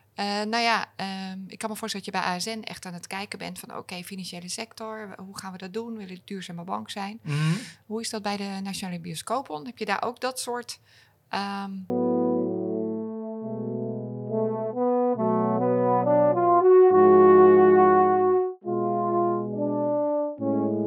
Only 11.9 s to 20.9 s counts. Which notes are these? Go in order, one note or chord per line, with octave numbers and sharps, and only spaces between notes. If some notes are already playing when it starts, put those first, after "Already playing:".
Already playing: A2 F#3 B3
A3
B2 G#3
A3
B3
B2 F#3 A3
B3
D4
F4
F#4
G#2 F3 G#3 F#4
B2 G#3 F4
D4
A2 G#3 C#4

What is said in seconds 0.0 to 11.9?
Eh, nou ja, ehm, ik kan me voorstellen dat je bij ASN echt aan het kijken bent van... oké, financiële sector, hoe gaan we dat doen? Willen we een duurzame bank zijn? Hoe is dat bij de Nationale Bioscoopbond? Heb je daar ook dat soort ehm,